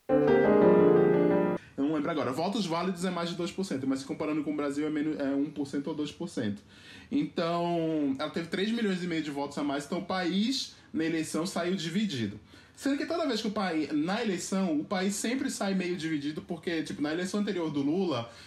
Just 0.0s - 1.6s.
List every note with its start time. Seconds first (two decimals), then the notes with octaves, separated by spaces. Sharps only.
0.09 D3 C4
0.27 A#3 G4
0.44 G#3 D4
0.61 F3 G3
0.78 D3
0.96 G4
1.14 D4
1.30 G3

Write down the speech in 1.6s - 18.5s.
eu não lembro agora. Votos válidos é mais de 2%, mas se comparando com o Brasil é, menos, é 1% ou 2%. Então, ela teve 3 milhões e meio de votos a mais, então o país na eleição saiu dividido. Sendo que toda vez que o país, na eleição, o país sempre sai meio dividido, porque, tipo, na eleição anterior do Lula,